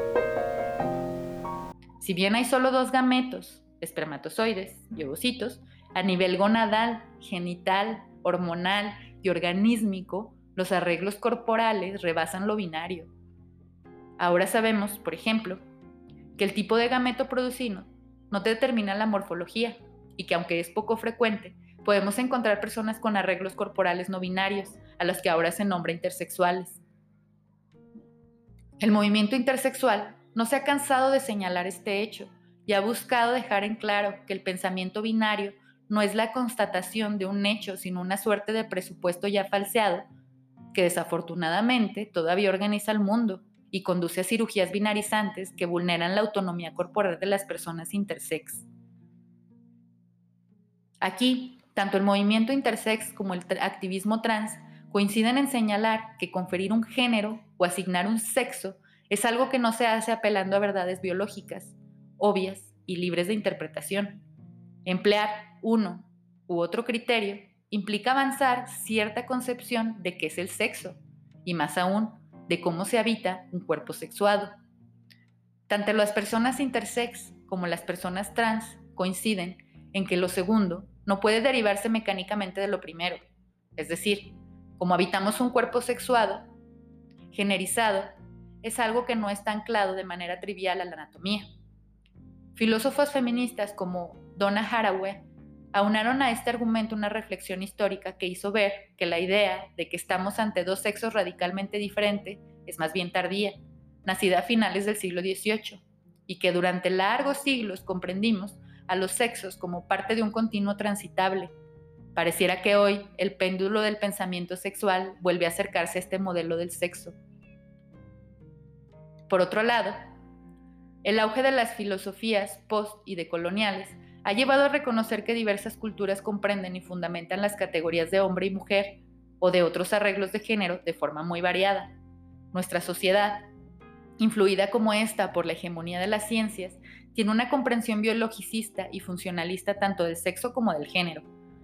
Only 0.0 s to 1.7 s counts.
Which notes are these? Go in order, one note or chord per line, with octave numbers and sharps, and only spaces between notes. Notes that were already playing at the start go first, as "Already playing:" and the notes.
Already playing: A#2 A#4 C#5 D#5
C5 D#5
C#5 F5
C#5 F5
C3 F3 D#5 G5
A#5 C#6